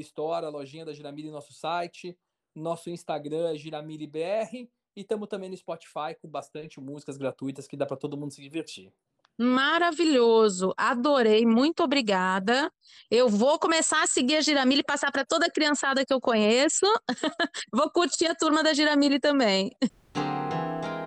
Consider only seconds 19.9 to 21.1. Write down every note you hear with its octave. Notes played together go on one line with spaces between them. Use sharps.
D3 F#3 A#3 C4 G4 G#4
E3
G#3 A#4 G5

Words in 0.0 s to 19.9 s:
Store, a lojinha da Giramille no nosso site. Nosso Instagram é GiramilleBR e estamos também no Spotify com bastante músicas gratuitas que dá para todo mundo se divertir. Maravilhoso, adorei, muito obrigada. Eu vou começar a seguir a Giramile e passar para toda a criançada que eu conheço. vou curtir a turma da Giramile também.